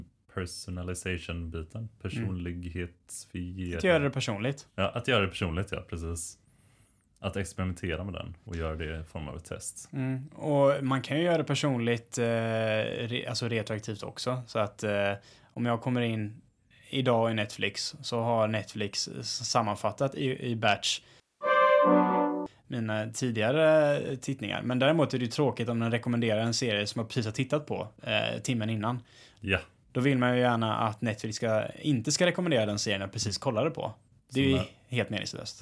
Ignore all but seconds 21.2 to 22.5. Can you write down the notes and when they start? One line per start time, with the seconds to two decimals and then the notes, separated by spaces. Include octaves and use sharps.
21.45 C5 D5
21.84 F#3 B3 D4